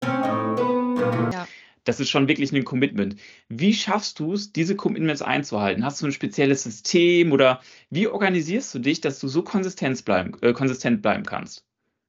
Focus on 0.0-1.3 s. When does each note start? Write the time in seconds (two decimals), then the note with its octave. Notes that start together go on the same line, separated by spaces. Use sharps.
0.02 C4 C#4
0.23 A2 D#4
0.57 B3 B4
0.96 G2 A#2 B3
1.12 E2 A#2 D3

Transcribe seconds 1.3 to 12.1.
Ja. Das ist schon wirklich ein Commitment. Wie schaffst du es, diese Commitments einzuhalten? Hast du ein spezielles System oder wie organisierst du dich, dass du so konsistent bleiben, äh, konsistent bleiben kannst?